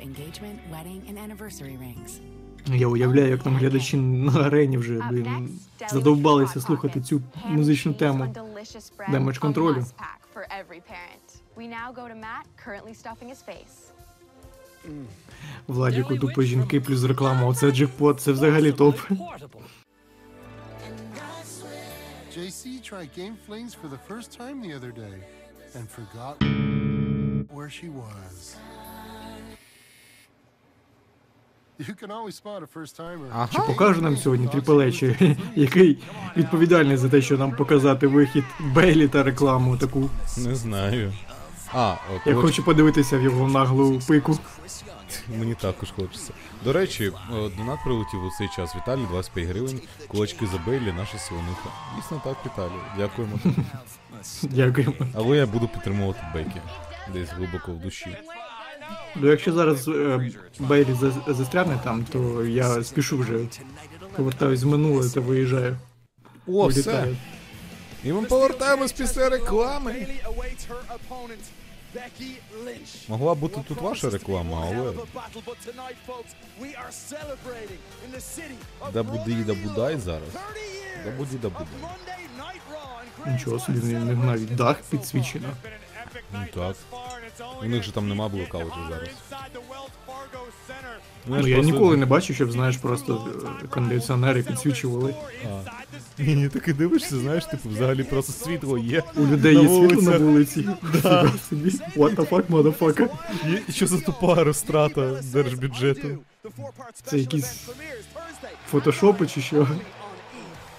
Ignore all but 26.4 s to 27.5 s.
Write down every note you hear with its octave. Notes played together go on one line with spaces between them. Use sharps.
C#2 A2 D3